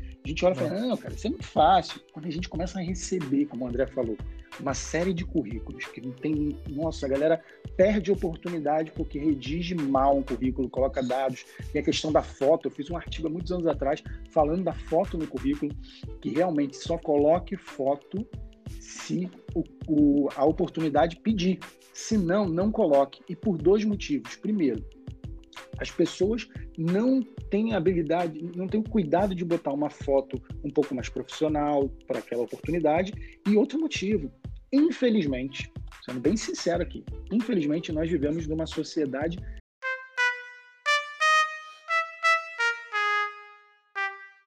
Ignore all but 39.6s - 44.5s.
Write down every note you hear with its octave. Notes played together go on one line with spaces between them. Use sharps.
C5
B4
D5
D#5
E5
E5
A#4
G#4
G4